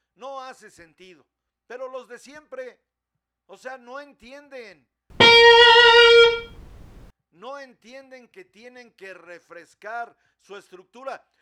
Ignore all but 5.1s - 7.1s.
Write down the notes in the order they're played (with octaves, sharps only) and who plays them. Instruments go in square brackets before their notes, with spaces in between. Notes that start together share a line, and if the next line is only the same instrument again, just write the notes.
[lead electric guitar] A#4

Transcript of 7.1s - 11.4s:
No entienden que tienen que refrescar su estructura.